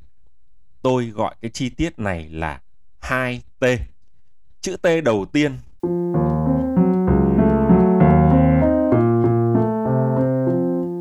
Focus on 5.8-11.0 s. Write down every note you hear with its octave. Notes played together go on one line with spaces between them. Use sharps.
F3
D#2
C4
F#3
C#2
A3
F#3
D#2
C4
D#4
A#2
A#2
A3
C3
C4
F3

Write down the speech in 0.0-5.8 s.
Tôi gọi cái chi tiết này là 2T. Chữ T đầu tiên